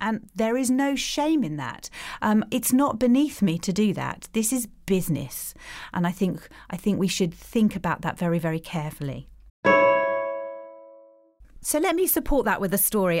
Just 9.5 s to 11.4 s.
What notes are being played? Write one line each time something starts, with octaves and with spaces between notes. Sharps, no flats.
E4 C#5